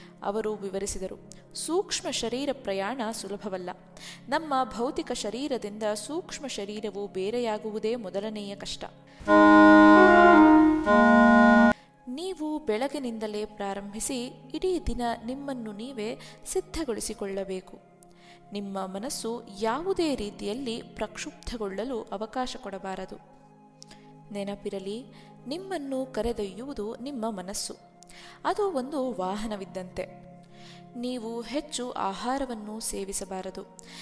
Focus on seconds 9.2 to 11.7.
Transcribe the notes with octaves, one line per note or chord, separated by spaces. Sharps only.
G#3 D#4
F#4
F4
D#4
G#3 A#3
A#3